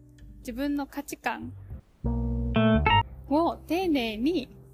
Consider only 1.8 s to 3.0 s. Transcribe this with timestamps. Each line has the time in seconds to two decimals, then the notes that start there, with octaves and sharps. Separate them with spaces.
2.04 B1 A#3
2.56 A#2 A3
2.74 D2
2.86 G1 G#2 A4 A#5